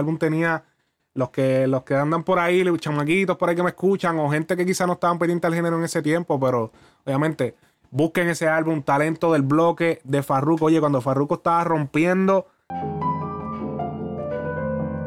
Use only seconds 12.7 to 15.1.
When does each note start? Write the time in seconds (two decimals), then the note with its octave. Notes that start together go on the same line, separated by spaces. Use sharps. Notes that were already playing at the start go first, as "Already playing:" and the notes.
Already playing: F2 G5
12.82 D#3 G#3
13.01 F2 B5
13.21 D#3 G#3 D6
13.40 F1 D6
13.59 F2 D3 F3 G#3
13.79 F1 F5
13.98 F2 D3 F3 G#3
14.18 F1 D5
14.31 B4
14.38 F2 D#3
14.45 B4
14.57 F1 C5
14.77 F2 D#3